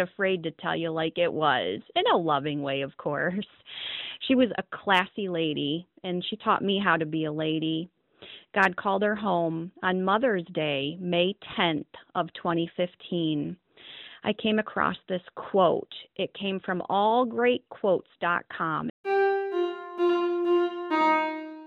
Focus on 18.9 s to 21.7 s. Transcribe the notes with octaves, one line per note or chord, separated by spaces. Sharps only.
G4
F4
F4
F4
D#4